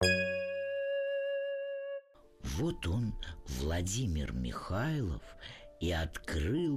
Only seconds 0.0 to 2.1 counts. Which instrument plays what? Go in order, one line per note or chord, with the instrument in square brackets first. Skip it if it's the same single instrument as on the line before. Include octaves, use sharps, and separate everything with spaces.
[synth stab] F#2 G#6 D#7 [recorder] C#5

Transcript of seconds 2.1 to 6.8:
Вот он, Владимир Михайлов, и открыл